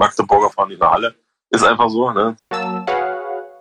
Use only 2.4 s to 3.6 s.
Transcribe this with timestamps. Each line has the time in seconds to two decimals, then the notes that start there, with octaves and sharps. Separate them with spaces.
2.51 F#3 A#3 A5 E6
2.87 F#4 G#4 B4 C#5 F5 F#5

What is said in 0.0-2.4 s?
Magdeburger fahren nicht nach Halle. Ist einfach so, ne?